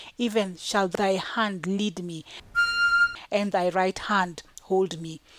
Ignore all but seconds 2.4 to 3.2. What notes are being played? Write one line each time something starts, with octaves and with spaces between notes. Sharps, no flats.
F6